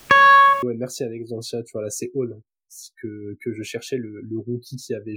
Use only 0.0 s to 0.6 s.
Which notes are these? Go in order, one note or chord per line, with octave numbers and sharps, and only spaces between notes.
C#5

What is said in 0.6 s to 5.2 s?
ouais, merci Alexandria, tu vois là c'est Hall que que je cherchais le, le rookie qui avait